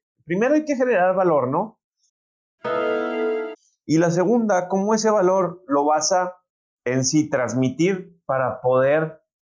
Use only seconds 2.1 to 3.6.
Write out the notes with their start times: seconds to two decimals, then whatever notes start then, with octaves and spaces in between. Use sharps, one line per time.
2.65 B3 D#4 E4 A4 E5 F5